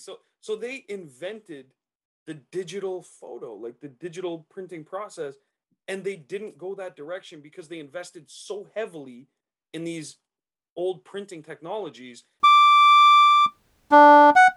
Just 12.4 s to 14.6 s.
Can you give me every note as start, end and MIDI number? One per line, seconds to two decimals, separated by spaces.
12.44 13.45 86
13.92 14.30 62
14.36 14.47 78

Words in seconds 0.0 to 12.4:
So so they invented the digital photo, like the digital printing process, and they didn't go that direction because they invested so heavily in these old printing technologies.